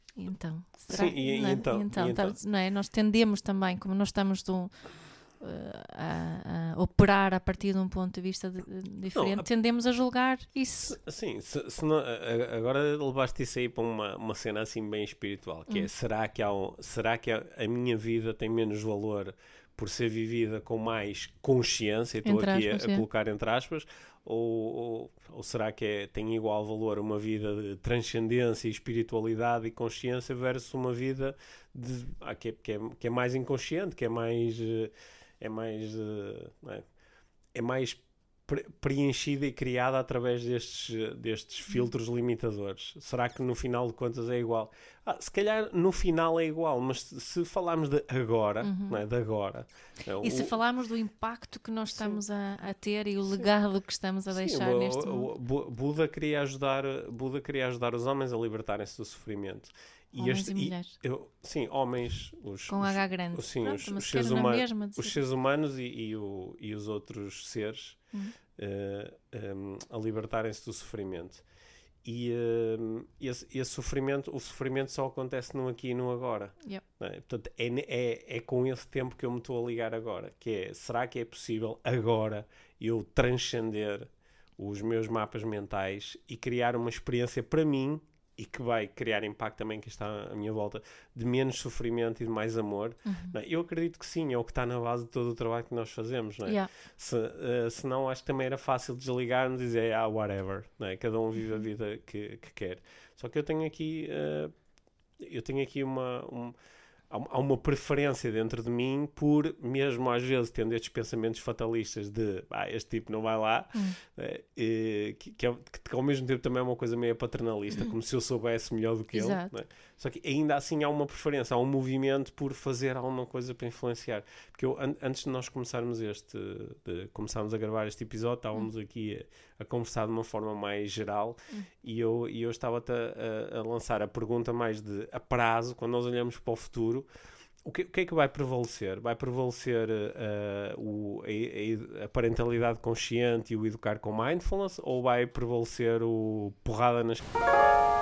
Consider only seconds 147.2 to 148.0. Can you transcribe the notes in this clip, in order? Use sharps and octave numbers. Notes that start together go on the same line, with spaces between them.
A#4
F5
C#5
G#4
D5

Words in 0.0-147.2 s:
E então? Será? Sim, e- e não então? Então, E então? não é? Nós tendemos também, como nós estamos do, uh, a, a operar a partir de um ponto de vista de- de- diferente, Não, a- tendemos a julgar isso. Sim, se, se não- agora levaste isso aí para uma, uma cena assim bem espiritual, que é será que, há um- será que a, a minha vida tem menos valor por ser vivida com mais consciência, estou Entre aqui aspas, a, é. colocar entre aspas, ou, ou, ou será que é, tem igual valor uma vida de transcendência e espiritualidade e consciência versus uma vida de, ah, que, é, que, é, que é mais inconsciente, que é mais eh, é mais não é? é mais pre- preenchida e criada através destes, destes filtros limitadores. Será que no final de contas é igual? Ah, se calhar no final é igual, mas se, se falarmos de agora, não é? de agora, é, E se o- falarmos do impacto que nós estamos a, a ter e o legado que estamos a Sim, deixar o- neste o- mundo. Buda queria ajudar, Buda queria ajudar os homens a libertarem-se do sofrimento. Homens e mulheres. eu- sim, homens, os, Com os- H grande. Sim, Pronto, os, os seres, mesma os seres humanos e, e o- e os outros seres Uhum. eh, em, a libertarem-se do sofrimento. E em, esse, esse sofrimento, o sofrimento só acontece no aqui e no agora. Yep. é? Portanto, é, é, é com esse tempo que eu me estou a ligar agora, que é, será que é possível agora eu transcender os meus mapas mentais e criar uma experiência para mim e que vai criar impacto também que está à minha volta de menos sofrimento e de mais amor não é? eu acredito que sim, é o que está na base de todo o trabalho que nós fazemos não é? Yeah. se, eh, senão acho que também era fácil desligarmos e dizer ah, whatever, não é? cada um vive a vida que, que quer só que eu tenho aqui eh, eu tenho aqui uma, um- há uma- preferência dentro de mim por, mesmo às vezes tendo estes pensamentos fatalistas de ah, este tipo não vai lá, eh, eh, que, que, é- que ao mesmo tempo também é uma coisa meio paternalista, como se eu soubesse melhor do que ele. Exato. não é? Só que ainda assim há uma preferência, há um movimento por fazer alguma coisa para influenciar. Porque eu, an- antes de nós começarmos este, de começarmos a gravar este episódio, estávamos aqui a, a conversar de uma forma mais geral e eu, e eu estava-te a, a- a lançar a pergunta mais de a prazo, quando nós olhamos para o futuro, o que, o que é que vai prevalecer? Vai prevalecer eh, o, a, a- parentalidade consciente e o educar com mindfulness ou vai prevalecer o porrada nas